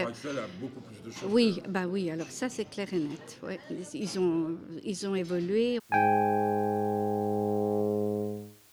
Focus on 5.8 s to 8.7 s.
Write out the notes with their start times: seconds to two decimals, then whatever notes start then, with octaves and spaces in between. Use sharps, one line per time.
5.92 G#2 G5 G#5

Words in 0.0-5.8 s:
ont accès à beaucoup plus de choses. Oui, bah oui, alors ça c'est clair et net. ouais. Ils, ont, ils ont évolué.